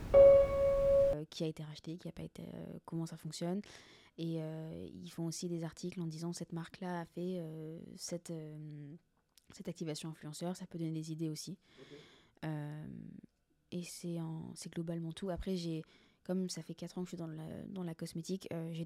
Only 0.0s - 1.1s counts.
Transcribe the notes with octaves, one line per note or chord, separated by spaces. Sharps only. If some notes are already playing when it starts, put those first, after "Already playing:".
C#5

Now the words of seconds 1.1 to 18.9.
qui a été racheté, qui a pas été, comment ça fonctionne. Et ils font aussi des articles en disant cette marque-là a fait cette cette activation influenceur, ça peut donner des idées aussi. Euh, et c'est globalement tout. Après, j'ai comme ça fait 4 ans que je suis dans la, dans la cosmétique, euh, j'ai